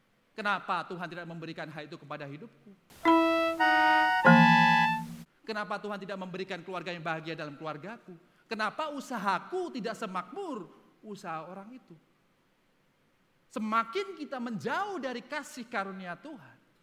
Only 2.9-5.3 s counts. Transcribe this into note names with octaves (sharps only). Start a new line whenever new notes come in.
E4 E5 B5
D#4 F#5 A#5
E3 F3 A#3 G#5 A5 B5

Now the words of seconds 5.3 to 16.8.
Kenapa Tuhan tidak memberikan keluarga yang bahagia dalam keluargaku? Kenapa usahaku tidak semakmur usaha orang itu? Semakin kita menjauh dari kasih karunia Tuhan,